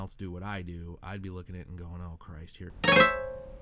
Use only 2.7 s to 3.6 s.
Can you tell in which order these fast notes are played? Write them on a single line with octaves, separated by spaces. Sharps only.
A#5 C#5 G#5 C5 E5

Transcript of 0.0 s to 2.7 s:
else do what I do I'd be looking at it and going oh Christ here